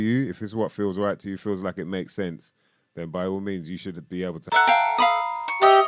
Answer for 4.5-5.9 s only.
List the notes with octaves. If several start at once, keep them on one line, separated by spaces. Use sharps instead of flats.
A4 E5 F#5 A#5
F5 G5
F5 B5 D#6
C#6
G4 C#5 D#5 E5 E6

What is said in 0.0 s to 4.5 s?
you, if it's what feels right to you, feels like it makes sense, then by all means you should be able to